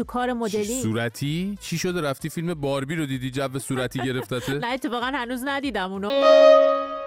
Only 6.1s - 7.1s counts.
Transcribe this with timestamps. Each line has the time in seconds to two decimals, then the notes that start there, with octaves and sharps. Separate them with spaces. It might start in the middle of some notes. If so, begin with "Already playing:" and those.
Already playing: C#4
6.23 D#5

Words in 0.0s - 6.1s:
کار مدلی. صورتی؟ چی شده؟ رفتی فیلم باربی رو دیدی جو صورتی گرفتته؟ نه اتفاقا هنوز ندیدم اونو.